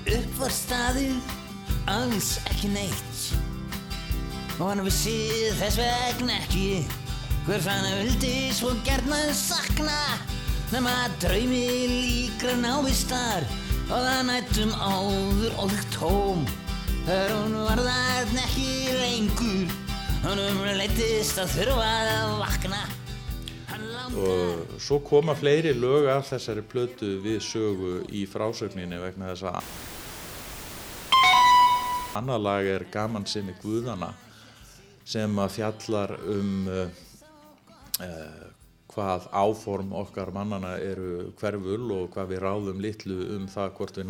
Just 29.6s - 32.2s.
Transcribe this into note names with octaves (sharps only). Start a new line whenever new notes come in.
C6
F#5
B5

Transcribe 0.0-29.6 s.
upp var staðið alls ekki neitt. Og hann vissi þess vegna ekki hvers hann vildi svo gerðna sakna nema draumi líkra návistar og það nættum áður og þig tóm. Þegar hún var þarna ekki lengur hann umleitist að þurfa að vakna. Og svo koma fleiri lög af þessari plötu við sögu í frásögninni vegna þess að